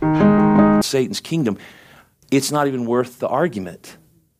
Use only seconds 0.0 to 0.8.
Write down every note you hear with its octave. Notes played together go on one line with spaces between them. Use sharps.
D#3
G#3 D#4
D#3
G#3 D#4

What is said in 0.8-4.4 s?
Satan's kingdom, it's not even worth the argument.